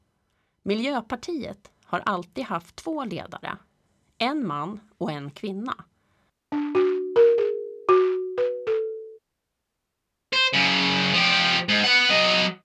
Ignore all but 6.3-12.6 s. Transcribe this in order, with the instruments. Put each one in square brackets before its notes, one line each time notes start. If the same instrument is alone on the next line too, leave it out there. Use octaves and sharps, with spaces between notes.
[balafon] D4
F#4
A#4
G#4
F#4
B4
A4
[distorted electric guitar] C5
F#2 C#3
F3 G4
G#2
B3 F#5
F#3 D#5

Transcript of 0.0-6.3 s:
Miljöpartiet har alltid haft två ledare. En man och en kvinna.